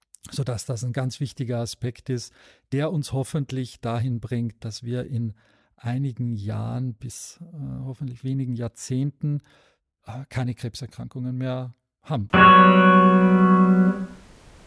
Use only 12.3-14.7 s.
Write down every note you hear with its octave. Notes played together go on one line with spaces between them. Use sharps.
F#3 G3 B3 F#4 C#5